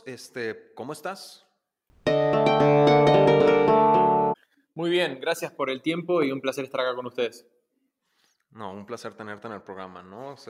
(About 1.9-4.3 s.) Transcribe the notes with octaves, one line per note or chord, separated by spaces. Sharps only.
D3 D#5
A3
G5
D3
A#3 F#5
D#5
G3
A#4
D3
A#4
A3
F#3